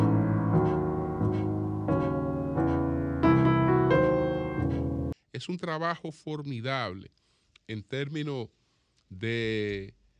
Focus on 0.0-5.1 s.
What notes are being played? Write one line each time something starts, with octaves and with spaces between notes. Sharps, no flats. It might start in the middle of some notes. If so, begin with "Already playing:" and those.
Already playing: A1 G#2 E3 C#4
D#2 D#3 F#3
G#1 G#2 D#3 F#3
D#2 C#3 F#3 C#4
E2 C#3 E3
C2 C3 E3 E4
E4
F#4
D#2 D#3 F#3 C5
E1 E2 C#3 E3